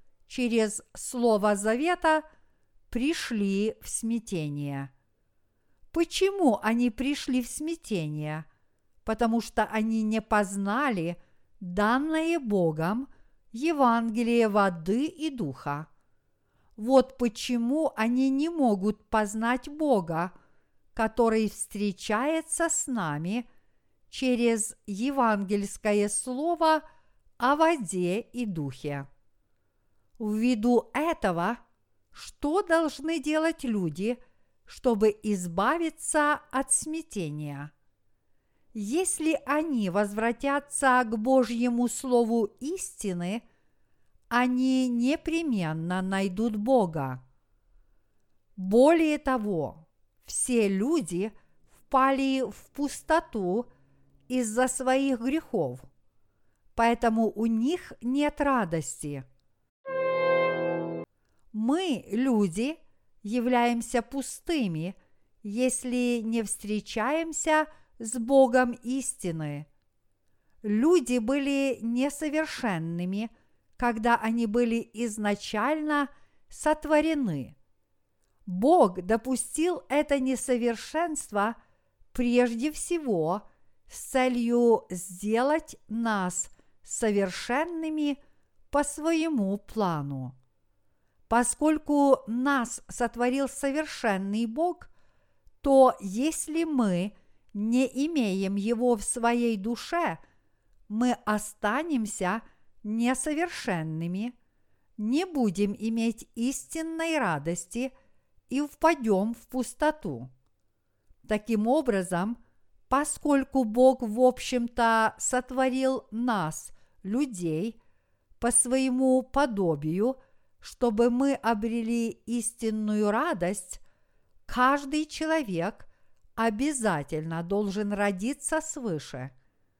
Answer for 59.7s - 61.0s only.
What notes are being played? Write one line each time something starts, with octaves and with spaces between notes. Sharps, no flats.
E2 B2 C5